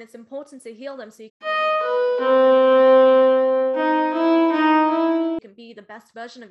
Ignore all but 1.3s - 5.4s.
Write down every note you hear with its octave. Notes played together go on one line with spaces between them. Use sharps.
D#5
B4
C4
D#4
E4
D#4
E4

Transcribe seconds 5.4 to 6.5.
can be the best version of